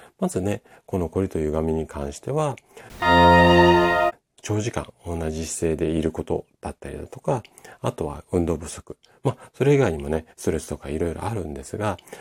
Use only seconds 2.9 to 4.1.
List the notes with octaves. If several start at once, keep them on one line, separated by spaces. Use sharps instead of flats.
F2 F4 D#5 A#5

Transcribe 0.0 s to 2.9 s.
まずね、このこりと歪みに関しては、